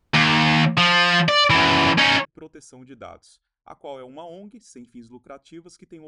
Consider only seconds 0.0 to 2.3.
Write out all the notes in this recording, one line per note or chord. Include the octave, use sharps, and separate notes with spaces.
D#2
F3
D5
F#2 E3
C#4 D#4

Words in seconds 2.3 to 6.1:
e Proteção de Dados a qual é uma ONG sem fins lucrativos que tem o